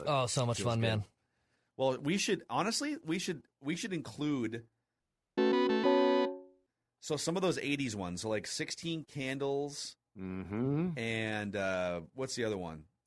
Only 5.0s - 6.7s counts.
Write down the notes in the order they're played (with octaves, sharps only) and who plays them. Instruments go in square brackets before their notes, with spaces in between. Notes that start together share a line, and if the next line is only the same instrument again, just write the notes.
[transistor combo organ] A3 [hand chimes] C#4 F#4 B4
[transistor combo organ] B3
A3
[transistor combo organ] B3 [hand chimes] C#4 F#4 C#5 A5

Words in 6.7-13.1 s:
so some of those '80s ones. So like 16 Candles Mm-hmm. and uh, what's the other one?